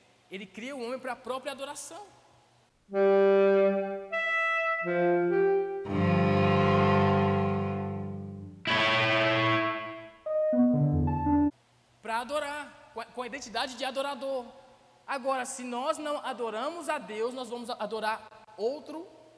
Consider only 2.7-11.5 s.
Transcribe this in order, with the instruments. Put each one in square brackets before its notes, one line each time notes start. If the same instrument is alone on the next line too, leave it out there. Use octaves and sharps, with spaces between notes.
[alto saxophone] G3
E5
F3
G4
[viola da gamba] G2 D3 F3
[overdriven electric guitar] E4 C#5
[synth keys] D#5
B3
D3
E2
A5
D4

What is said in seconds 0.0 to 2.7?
ele cria o homem para a própria adoração